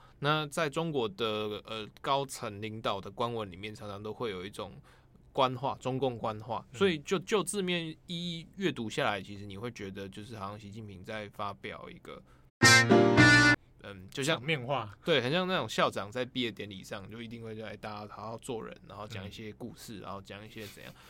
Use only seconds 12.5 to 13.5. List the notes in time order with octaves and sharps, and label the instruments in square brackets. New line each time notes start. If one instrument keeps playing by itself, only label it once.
[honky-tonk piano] A#2 [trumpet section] C4
[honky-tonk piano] G3 A#3 D4 F4
[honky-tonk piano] B1 [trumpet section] D4